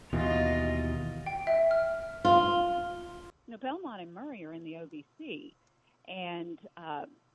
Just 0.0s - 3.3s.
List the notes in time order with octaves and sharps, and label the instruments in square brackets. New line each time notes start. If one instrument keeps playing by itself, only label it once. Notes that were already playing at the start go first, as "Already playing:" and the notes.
[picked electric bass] D#2 B2 E3 [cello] F4 D#5
[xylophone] G5
E5
F6
[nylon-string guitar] F4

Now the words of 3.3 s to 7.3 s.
you know Belmont and Murray are in the OVC, and uh,